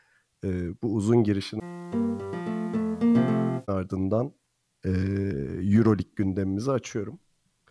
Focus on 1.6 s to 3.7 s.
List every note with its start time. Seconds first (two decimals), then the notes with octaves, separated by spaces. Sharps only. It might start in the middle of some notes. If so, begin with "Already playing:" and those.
Already playing: F3
1.92 G2 A#3
2.19 G3
2.33 F3
2.46 A3
2.73 F2 A3
3.01 A#3
3.15 C3 F3
3.28 A3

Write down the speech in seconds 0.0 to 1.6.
e, bu uzun girişin